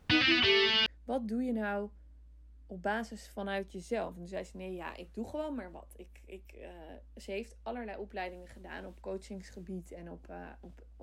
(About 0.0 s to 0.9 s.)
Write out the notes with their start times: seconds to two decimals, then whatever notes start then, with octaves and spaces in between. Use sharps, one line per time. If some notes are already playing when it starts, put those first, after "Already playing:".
0.10 B3 D#4
0.21 C4
0.27 E4
0.31 B3
0.44 A3 G4